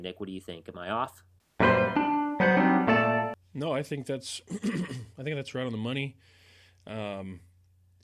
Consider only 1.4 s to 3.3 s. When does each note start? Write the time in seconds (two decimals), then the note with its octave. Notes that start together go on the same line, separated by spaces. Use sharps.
1.60 F#2 A#2 G3 B4 C5 C6
1.96 D4
2.40 F#3 B3 C5 F#5
2.57 F#3 G3 B3 C4 D4 D#4
2.87 A#2 A3 A4 D5 A5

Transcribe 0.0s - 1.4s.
Nick, what do you think? Am I off?